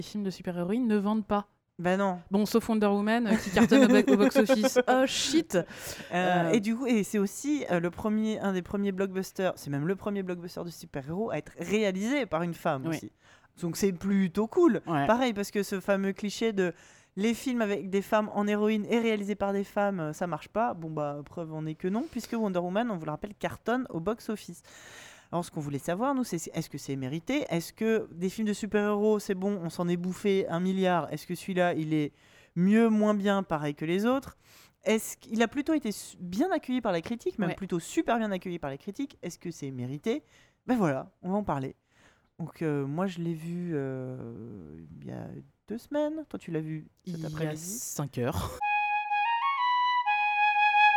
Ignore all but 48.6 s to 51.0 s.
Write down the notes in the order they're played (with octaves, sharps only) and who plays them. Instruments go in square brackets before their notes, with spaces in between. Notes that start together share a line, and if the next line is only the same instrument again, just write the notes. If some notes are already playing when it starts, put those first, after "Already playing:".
[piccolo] G#5
G#5
A#5
C#6
B5
G#5